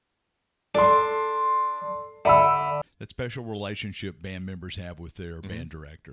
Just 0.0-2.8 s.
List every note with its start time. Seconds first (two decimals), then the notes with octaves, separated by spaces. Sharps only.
0.75 D4 A4 C6
2.25 D3 E5 B5 E6